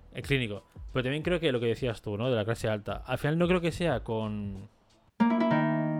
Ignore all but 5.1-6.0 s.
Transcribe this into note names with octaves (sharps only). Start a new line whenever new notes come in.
A#3
E4
E4
D#3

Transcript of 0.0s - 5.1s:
El clínico. Pero también creo que lo que decías tú, ¿no? De la clase alta. Al final no creo que sea con...